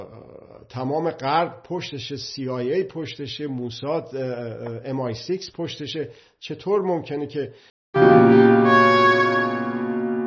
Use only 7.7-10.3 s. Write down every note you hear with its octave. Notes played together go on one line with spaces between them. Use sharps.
C#3 G4
B2
A#2 C#3
G4
C#5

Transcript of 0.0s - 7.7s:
تمام غرب پشتشه CIA پشتشه موساد MI6 پشتشه. چطور ممکنه که